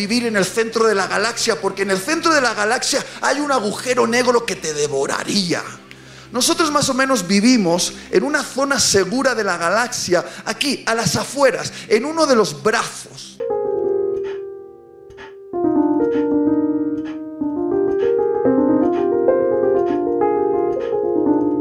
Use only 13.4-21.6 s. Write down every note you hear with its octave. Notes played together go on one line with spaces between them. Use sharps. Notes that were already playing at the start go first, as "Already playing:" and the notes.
Already playing: A#4 C5
G#4
G4
F4
G4
F4
D#4
D4
A#4
D4
D4
D#4
D4
F4
G4
G4
A#4
G#4
G#4
C4
D4
D#4
F4
G4
A#4
C5
A#4
G#4
G4
F4
D4
A#4
G#4
G4
F4
G#4
C5
A#4
G#4
F4
D#4
D4
D4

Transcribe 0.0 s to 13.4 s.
vivir en el centro de la galaxia porque en el centro de la galaxia hay un agujero negro que te devoraría. Nosotros más o menos vivimos en una zona segura de la galaxia, aquí, a las afueras, en uno de los brazos